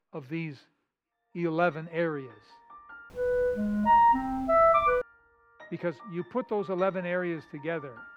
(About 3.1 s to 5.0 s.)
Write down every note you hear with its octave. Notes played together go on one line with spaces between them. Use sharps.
B4
G#3
A#5
C4
E5
D6
B4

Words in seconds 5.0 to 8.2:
Because you put those 11 areas together